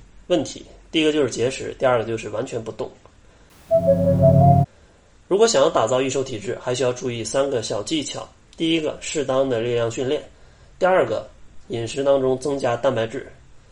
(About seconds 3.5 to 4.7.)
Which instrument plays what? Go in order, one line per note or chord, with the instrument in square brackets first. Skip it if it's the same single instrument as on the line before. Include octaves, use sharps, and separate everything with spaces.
[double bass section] G1 F2 C#3 [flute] E5
[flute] C#5
C#5
E5
F5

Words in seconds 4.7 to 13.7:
如果想要打造易瘦体质，还需要注意三个小技巧。第一个，适当的力量训练；第二个，饮食当中增加蛋白质；